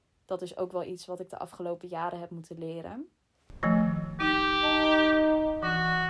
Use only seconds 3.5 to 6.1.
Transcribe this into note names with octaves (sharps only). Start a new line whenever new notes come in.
D#3 F3 A3
D#4 G4
D#4 A5
E3 F#4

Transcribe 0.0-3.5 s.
Dat is ook wel iets wat ik de afgelopen jaren heb moeten leren.